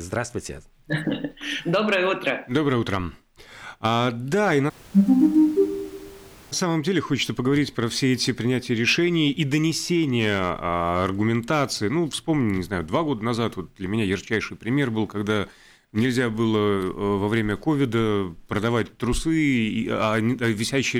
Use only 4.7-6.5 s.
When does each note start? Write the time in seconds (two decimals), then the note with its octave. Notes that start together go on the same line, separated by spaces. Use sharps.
4.94 G3
5.07 C4
5.20 D#4
5.35 D#4
5.56 G4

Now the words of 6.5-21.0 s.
самом деле хочется поговорить про все эти принятия решений и донесения а, аргументации. Ну, вспомни, не знаю, два года назад вот для меня ярчайший пример был, когда Нельзя было э, во время ковида продавать трусы, а, а висящие